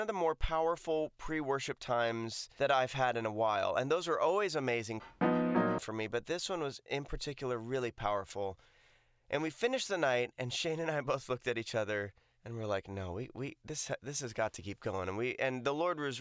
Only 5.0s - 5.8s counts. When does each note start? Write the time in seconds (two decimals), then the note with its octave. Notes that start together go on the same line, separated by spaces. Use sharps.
5.21 F3 B3 D#4
5.55 A#2 F#3 A#3 D#4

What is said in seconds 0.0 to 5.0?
of the more powerful pre worship times that I've had in a while. And those are always amazing